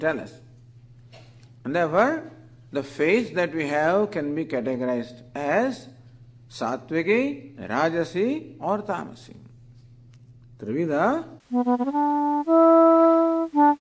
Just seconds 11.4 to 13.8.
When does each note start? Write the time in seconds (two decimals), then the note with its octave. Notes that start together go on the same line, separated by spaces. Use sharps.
11.51 B3
11.65 B3
11.79 B3
11.85 C#4
11.92 D4
12.46 E4
13.54 D4